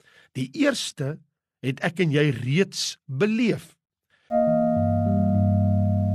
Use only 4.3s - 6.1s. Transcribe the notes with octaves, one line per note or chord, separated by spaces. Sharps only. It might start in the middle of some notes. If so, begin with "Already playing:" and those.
Already playing: A#3 D#5 F5
E3
G2
G3
G2